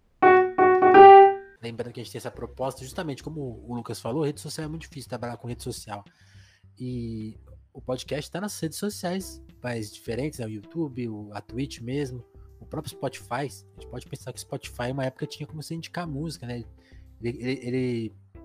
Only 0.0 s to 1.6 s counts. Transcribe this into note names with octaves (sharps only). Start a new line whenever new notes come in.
F#4
F#4
F#4
G4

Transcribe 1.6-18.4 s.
Lembrando que a gente tem essa proposta, justamente como o Lucas falou, rede social é muito difícil trabalhar com rede social. E o podcast está nas redes sociais mais diferentes, né? O YouTube, o, a Twitch mesmo, o próprio Spotify. A gente pode pensar que o Spotify, uma época, tinha como se indicar música, né? Ele, ele, ele